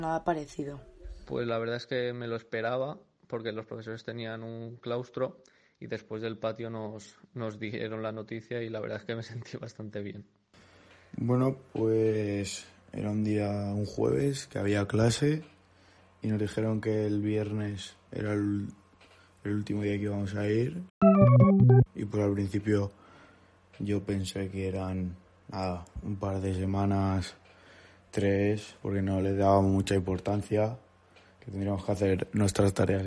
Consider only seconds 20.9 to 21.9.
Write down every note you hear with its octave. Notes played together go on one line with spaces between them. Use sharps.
G3 E5
D5
B2
C#5
G3 C#5
B2
G4